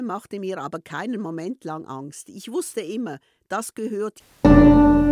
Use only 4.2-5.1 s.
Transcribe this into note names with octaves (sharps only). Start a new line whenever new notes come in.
F1 D4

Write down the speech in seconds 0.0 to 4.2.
machte mir aber keinen Moment lang Angst. Ich wusste immer, das gehört